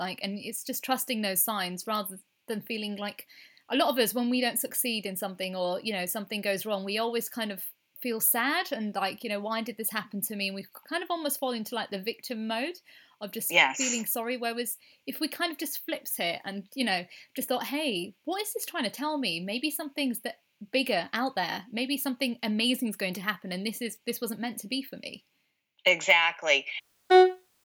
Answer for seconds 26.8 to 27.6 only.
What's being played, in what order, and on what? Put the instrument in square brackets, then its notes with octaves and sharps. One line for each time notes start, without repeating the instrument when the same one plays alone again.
[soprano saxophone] F#4